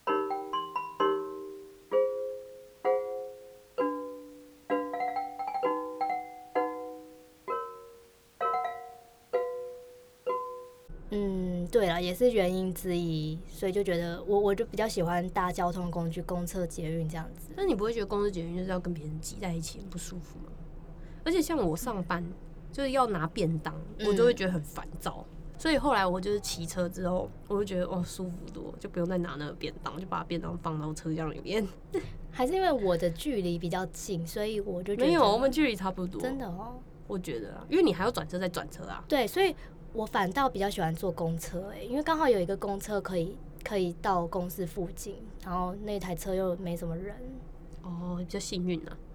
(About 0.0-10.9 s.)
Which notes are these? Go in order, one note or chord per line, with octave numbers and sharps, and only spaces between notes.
D#4 G4 A#4 C#5 B5
G5
C6
B5
D#4 G4 A#4 C#5 C6
F4 G#4 C5
F4 G#4 C5 F#5
D4 F#4 B4
D4 F#4 B4 F5
F5
F#5
F5
G5
G5
G#5
G5
D#4 F#4 B4
G5
F#5
D#4 F#4 B4 F#5
F#4 A#4 C#5
F#4 A#4 C#5 F5
F#5
F5
F#4 B4 F5
F#4 B4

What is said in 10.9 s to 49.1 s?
嗯，对了，也是原因之一，所以就觉得我我就比较喜欢搭交通工具，公车、捷运这样子。那你不会觉得公车捷运就是要跟别人挤在一起很不舒服吗？而且像我上班就是要拿便当，嗯我就会觉得很烦躁。所以后来我就是骑车之后，我就觉得哦舒服多，就不用再拿那个便当，就把便当放到车厢里面。还是因为我的距离比较近，所以我就觉得没有，我们距离差不多。真的哦，我觉得啊，因为你还要转车再转车啊。对，所以我反倒比较喜欢坐公车，哎，因为刚好有一个公车可以可以到公司附近，然后那台车又没什么人。哦，比较幸运啊。